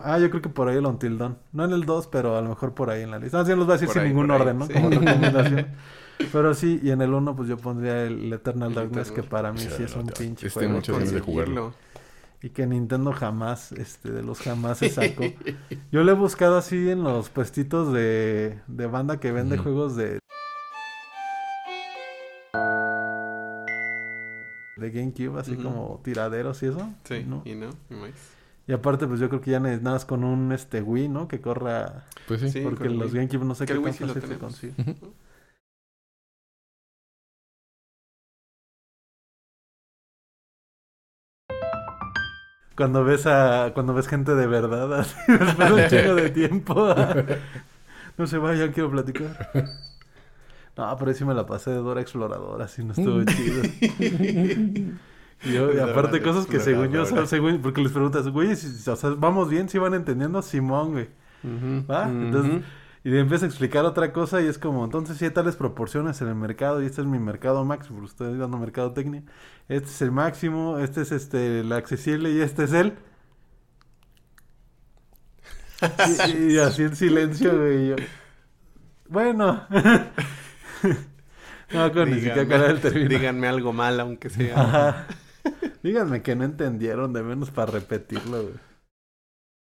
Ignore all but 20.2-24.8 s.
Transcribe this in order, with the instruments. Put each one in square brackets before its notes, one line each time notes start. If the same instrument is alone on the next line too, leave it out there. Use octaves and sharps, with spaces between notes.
[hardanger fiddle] D5
A5
G5
F#4
C5
[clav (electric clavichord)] A2 [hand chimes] F5 [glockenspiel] F#6
[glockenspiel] B6 C7